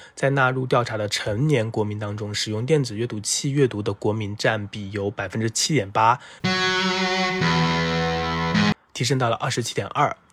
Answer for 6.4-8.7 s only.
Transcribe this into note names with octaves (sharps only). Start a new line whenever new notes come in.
F#3
E2
G#2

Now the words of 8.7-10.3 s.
提升到了二十七点二。